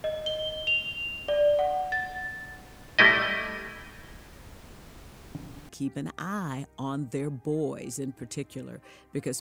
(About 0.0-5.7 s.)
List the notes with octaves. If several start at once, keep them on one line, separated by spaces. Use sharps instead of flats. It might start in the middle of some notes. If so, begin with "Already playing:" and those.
D#5
G7
F7
D5
F#5
A6
G3 A3 E4 D#5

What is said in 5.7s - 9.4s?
keep an eye on their boys in particular because